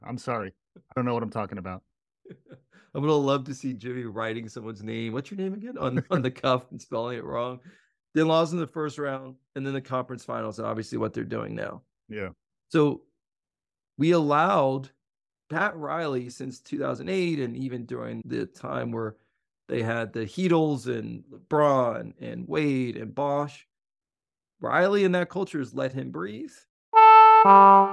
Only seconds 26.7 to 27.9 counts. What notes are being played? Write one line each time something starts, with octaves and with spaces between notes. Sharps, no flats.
A4
G3